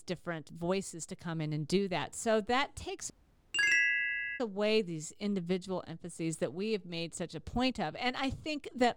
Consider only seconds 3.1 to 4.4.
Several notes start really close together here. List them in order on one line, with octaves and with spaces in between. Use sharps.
F7 G#6 C7 E7 B6